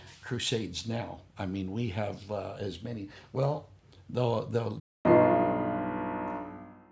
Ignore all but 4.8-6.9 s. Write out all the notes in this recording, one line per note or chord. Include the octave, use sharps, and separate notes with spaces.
B1 G2 F4 B4 D#5 C7